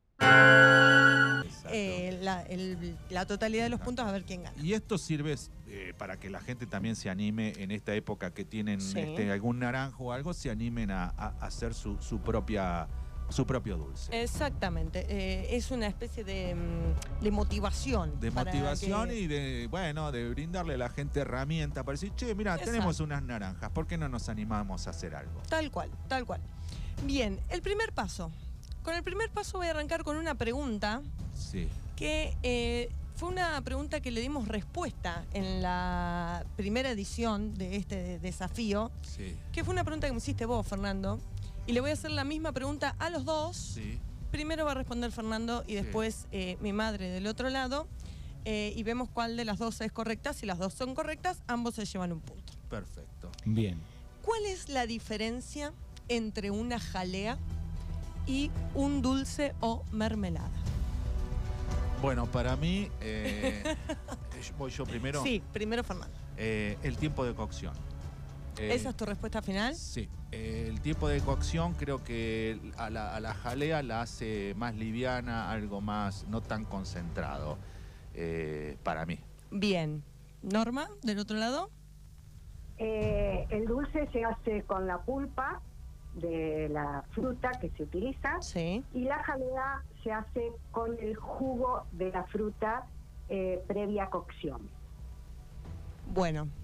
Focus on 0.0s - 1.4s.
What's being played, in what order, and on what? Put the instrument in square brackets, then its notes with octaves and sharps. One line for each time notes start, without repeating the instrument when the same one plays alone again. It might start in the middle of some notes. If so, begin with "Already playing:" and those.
[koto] C3 A3 C4 [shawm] C#4 [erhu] F#6